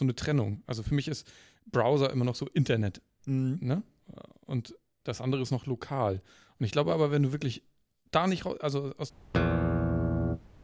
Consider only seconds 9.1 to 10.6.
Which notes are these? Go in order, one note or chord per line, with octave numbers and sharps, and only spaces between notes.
A#1 E2